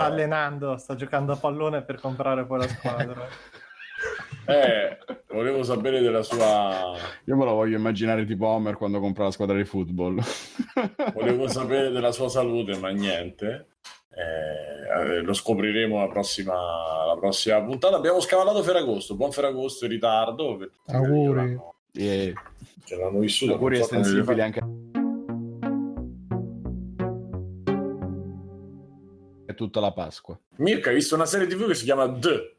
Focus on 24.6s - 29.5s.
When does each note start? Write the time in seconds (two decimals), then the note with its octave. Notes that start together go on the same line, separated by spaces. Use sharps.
24.61 A#2
24.95 A#3 C#4
25.29 A#2
25.63 A#3 C#4
25.97 B1
26.31 A#2 F#3
26.65 B1
26.99 A#2 F#3
27.33 F#2
27.67 C#3 G3 C#4 G4
28.02 F#2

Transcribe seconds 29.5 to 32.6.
a tutta la Pasqua. Mirka, hai visto una serie TV che si chiama The.